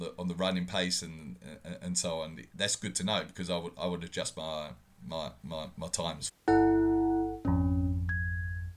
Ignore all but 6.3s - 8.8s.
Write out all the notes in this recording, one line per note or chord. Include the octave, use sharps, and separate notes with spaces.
G1 E4 A4 F#5
G#1 F2 C#4
G#6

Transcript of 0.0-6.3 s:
the on the running pace and and, and so on, that's good to know because I would I would adjust my my, my, my times